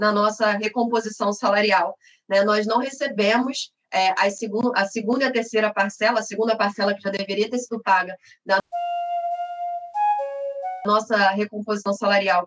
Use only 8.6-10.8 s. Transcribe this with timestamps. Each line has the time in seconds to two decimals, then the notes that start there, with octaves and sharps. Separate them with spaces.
8.72 F5
9.31 F5
9.94 G#5
10.18 C#5
10.63 F#5